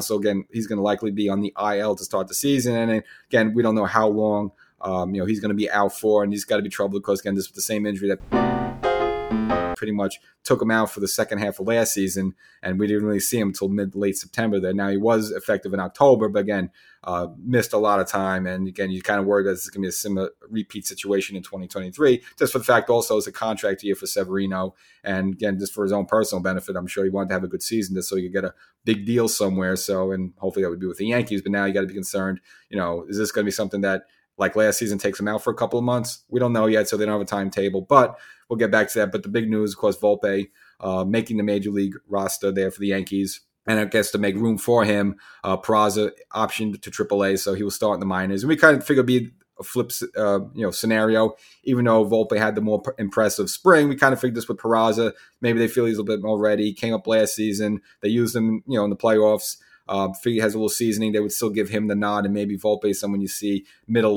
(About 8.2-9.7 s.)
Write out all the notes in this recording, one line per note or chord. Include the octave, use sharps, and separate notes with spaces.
A2 C3 B3 F#4 D5
F#4 G#4 C5 F5
F4 G#4
A2
F2 C4 D#5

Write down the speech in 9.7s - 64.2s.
pretty much took him out for the second half of last season, and we didn't really see him until mid late September. There now he was effective in October, but again, uh, missed a lot of time, and again, you kind of worried that this is going to be a similar repeat situation in 2023. Just for the fact, also, it's a contract year for Severino, and again, just for his own personal benefit, I'm sure he wanted to have a good season just so he could get a big deal somewhere. So, and hopefully that would be with the Yankees. But now you got to be concerned. You know, is this going to be something that like last season takes him out for a couple of months. We don't know yet, so they don't have a timetable, but we'll get back to that. But the big news, of course, Volpe uh, making the major league roster there for the Yankees. And I guess to make room for him, uh, Peraza optioned to AAA, so he will start in the minors. And we kind of figure be a flip, uh, you know, scenario. Even though Volpe had the more impressive spring, we kind of figured this with Peraza. Maybe they feel he's a little bit more ready. Came up last season. They used him, you know, in the playoffs. Um, has a little seasoning. They would still give him the nod, and maybe Volpe is someone you see middle